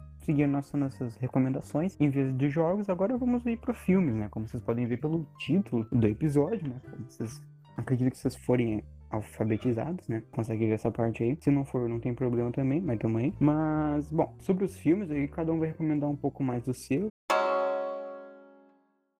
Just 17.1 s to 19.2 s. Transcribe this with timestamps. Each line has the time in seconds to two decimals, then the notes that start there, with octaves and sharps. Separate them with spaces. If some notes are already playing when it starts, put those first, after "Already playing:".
17.30 F#3 G#3 C#4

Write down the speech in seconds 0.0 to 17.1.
seguir nossas, nossas recomendações. Em vez de jogos, agora vamos ir para filmes, né? Como vocês podem ver pelo título do episódio, né? Vocês acredito que vocês forem alfabetizados, né? Consegue ver essa parte aí. Se não for, não tem problema também, mas também. Mas, bom, sobre os filmes aí, cada um vai recomendar um pouco mais do seu,